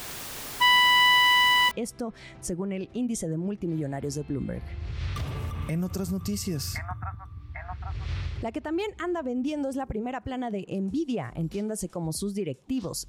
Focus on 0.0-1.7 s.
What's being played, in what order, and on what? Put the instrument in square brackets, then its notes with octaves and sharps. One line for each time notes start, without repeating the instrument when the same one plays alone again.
[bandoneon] B5